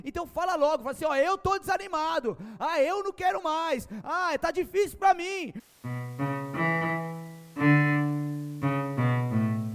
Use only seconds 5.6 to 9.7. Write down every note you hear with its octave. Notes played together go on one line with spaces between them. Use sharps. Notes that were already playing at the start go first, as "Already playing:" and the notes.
B2
C#3
E3
D3
C#3
B2
A2